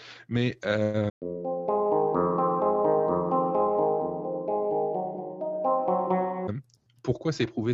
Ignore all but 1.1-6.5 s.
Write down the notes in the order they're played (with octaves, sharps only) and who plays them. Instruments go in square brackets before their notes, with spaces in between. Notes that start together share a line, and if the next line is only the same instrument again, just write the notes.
[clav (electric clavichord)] F2
C4
G#3
D#3
F2
C4
G#3
D#3
F2
C4
G#3
D#3
F2
C4
G#3
D#3
F#3
F#3
D#4
C4
F#3
F#3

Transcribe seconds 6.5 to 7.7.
pourquoi c'est prouvé